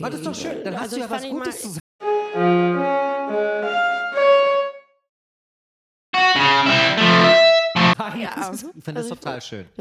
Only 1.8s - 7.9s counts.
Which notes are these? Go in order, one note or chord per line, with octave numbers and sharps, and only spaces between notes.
G#4
F3
C#4
G#3
F5
C#5
F#4
C#3
G3 E4
F3 A3
E5
F3 A3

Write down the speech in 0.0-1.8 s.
Aber das ist doch schön, dann hast Also du ja was ich Gutes mal- zu